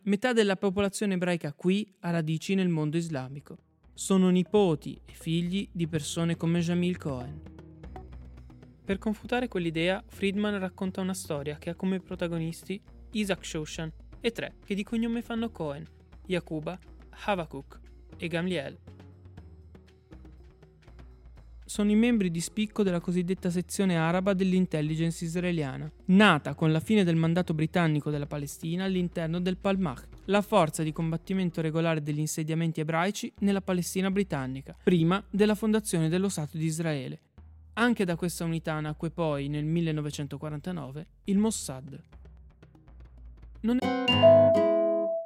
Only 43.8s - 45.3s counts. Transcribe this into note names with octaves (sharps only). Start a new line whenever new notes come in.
C4 B4 F#5
G#2 D#3 B3 F7
E5
G#3 E4